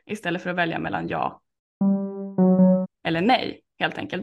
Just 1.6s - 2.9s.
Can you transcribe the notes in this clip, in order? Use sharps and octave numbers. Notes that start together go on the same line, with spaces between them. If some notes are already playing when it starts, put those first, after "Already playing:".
G3
F#3
F#3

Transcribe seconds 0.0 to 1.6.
istället för att välja mellan ja